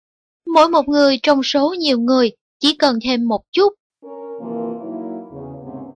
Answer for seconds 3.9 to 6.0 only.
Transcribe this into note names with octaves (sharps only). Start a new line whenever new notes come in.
C#4 A#4 C#5
C3 E3 F3 A#3 F4
F#3 A#3 D#4 E4
E2 C#3
D#2 G#2 C3 B3 C#4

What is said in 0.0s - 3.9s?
Mỗi một người trong số nhiều người chỉ cần thêm một chút,